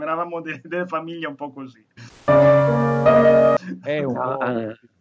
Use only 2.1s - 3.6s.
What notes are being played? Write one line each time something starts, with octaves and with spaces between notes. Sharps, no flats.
C#3 D5
A#3
A#3 D#5